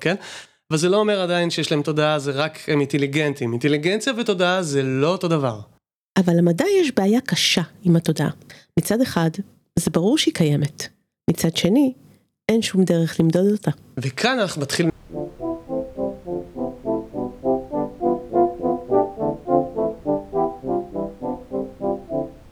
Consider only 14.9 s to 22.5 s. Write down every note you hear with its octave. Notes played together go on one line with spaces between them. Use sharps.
E2 D3 F3
B2 B3 E4
E3 A3 C4
F2 C3 G3 C4
F2 D3 F3
E2 C3 E3 B3
C3 F3 A3 E4
B2 G3 B3 D4
C3 F3 C4 E4 G4
D3 G3 B3 D4
G2 E3 B3 F4
A2 E3 B3 F4
F2 E3 B3 F4
B2 A3 D4 G4
E2 D3 A3
D3 F3 C4 F4
F2 E3 A3
D3 G3 D4 G4
E3 B3 E4 G4
C3 G3 D4 F4
G2 E3 G3
C3 F3 B3 D4
G2 D3 G3 C4 G4
E2 C3 G3 C4 F4
D3 F3 C4 E4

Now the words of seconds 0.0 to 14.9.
כן? אבל זה לא אומר עדיין שיש להם תודעה, זה רק הם אינטליגנטים. אינטליגנציה ותודעה זה לא אותו דבר. אבל למדע יש בעיה קשה עם התודעה. מצד אחד, זה ברור שהיא קיימת. מצד שני, אין שום דרך למדוד אותה. וכאן אנחנו מתחילים